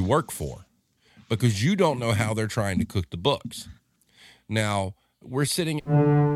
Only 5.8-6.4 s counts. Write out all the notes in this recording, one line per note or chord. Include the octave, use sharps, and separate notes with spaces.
D3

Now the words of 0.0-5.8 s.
work for because you don't know how they're trying to cook the books. Now, we're sitting